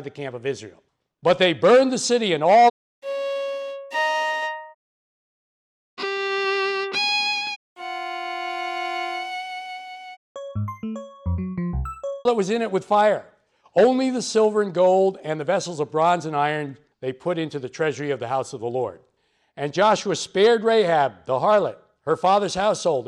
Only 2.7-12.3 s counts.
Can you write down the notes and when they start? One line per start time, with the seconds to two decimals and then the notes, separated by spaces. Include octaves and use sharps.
3.04 C#5
3.92 D#5 A#5
5.98 G4
6.94 G#5
7.78 F4 F#5
10.36 C#5
10.55 G#2
10.68 C6
10.83 A3
10.96 C#5
11.26 F2
11.38 F#3
11.58 F3
11.73 C2
11.85 E6
12.03 C#5